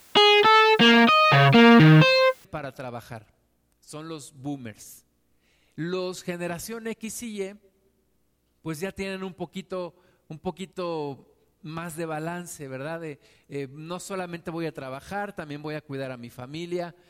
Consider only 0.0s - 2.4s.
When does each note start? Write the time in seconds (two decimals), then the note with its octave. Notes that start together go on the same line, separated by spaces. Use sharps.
0.17 G#4
0.45 A4
0.81 A#3
1.09 D#5
1.32 C#3
1.54 A#3
1.80 D#3
2.01 C5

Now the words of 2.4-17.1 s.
para trabajar. Son los boomers. Los generación X y Y, pues ya tienen un poquito, un poquito más de balance, ¿verdad? De, eh, no solamente voy a trabajar, también voy a cuidar a mi familia,